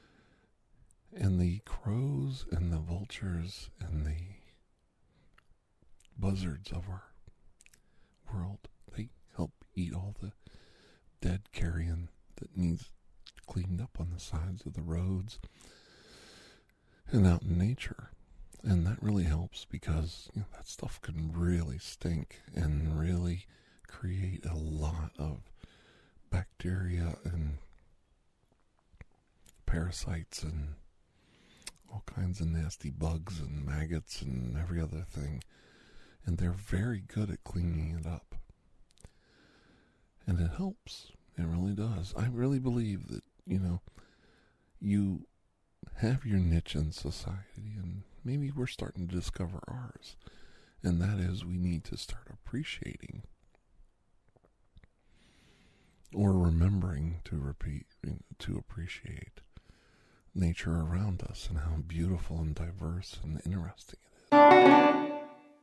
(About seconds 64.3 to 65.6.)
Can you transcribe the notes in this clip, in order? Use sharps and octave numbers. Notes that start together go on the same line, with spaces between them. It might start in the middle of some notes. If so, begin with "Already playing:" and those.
A2 D4
F#4
E3 B3 C#4
D4